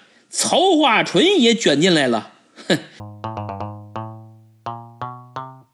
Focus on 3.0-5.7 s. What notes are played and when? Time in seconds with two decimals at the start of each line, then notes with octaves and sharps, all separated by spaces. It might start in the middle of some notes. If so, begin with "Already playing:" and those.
Already playing: G#2
3.24 A2
3.37 G#2
3.49 G2
3.60 G#2
3.96 A2
4.66 A#2
5.02 B2
5.36 C3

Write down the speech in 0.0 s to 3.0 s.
曹化淳也卷进来了？哼，